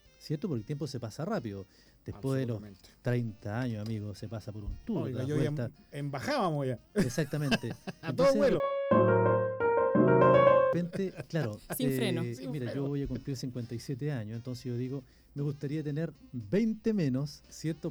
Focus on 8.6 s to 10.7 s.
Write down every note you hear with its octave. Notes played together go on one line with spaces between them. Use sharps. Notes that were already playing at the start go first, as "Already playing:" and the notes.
Already playing: C#5
A2 F#3 C5
A#4
C5
A#4
C5
C3 D#3 F#3 C5
A#4
C5
C#5
C5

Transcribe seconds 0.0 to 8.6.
¿Cierto? Porque el tiempo se pasa rápido. Después de los Absolutamente. 30 años, amigo, se pasa por un tour. Oiga, yo ya embajábamos ya. Exactamente. A todo Entonces, de vuelo.